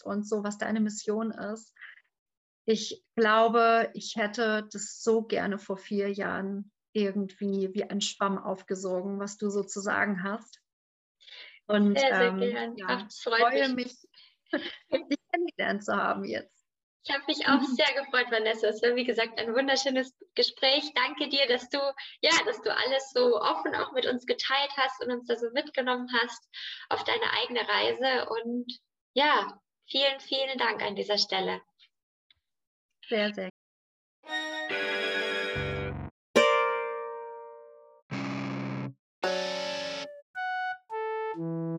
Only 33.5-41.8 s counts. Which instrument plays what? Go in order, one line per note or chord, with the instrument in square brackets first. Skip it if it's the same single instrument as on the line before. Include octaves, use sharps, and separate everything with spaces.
[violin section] D#4 F#5 A#6
[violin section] A3 G#6 A#6 [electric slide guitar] G4 B4 D5
[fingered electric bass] F#1 C#2
[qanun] A#4 C5 D5
[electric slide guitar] C3 G3 C#4
[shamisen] F#3 [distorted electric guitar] C#4 A4 [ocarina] D5
[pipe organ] F#5
A4
E3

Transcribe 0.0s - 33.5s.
und so, was deine Mission ist. Ich glaube, ich hätte das so gerne vor vier Jahren irgendwie wie ein Schwamm aufgesogen, was du sozusagen hast. Und sehr, sehr ähm, ja, Ach, freue mich, dich kennengelernt zu haben jetzt. Ich habe mich auch sehr gefreut, Vanessa. Es war wie gesagt ein wunderschönes Gespräch. Danke dir, dass du ja, dass du alles so offen auch mit uns geteilt hast und uns da so mitgenommen hast auf deine eigene Reise. Und ja, vielen, vielen Dank an dieser Stelle. Sehr, sehr